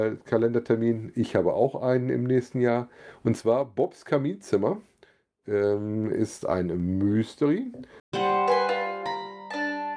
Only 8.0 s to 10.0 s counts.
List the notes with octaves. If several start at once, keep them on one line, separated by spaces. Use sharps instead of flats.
G3 C5 F#5
B4 G#5 C6
F4
A#5 B5
D4 A5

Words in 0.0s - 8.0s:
Kalendertermin. Ich habe auch einen im nächsten Jahr. Und zwar Bobs Kaminzimmer ähm, ist ein Mystery,